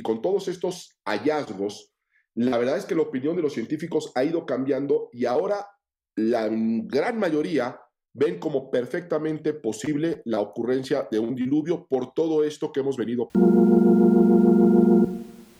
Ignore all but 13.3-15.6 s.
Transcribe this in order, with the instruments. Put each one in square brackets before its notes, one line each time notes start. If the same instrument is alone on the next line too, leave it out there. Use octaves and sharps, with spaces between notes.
[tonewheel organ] F#3 G#3 A#3 F4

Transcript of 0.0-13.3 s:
con todos estos hallazgos, la verdad es que la opinión de los científicos ha ido cambiando y ahora la gran mayoría ven como perfectamente posible la ocurrencia de un diluvio por todo esto que hemos venido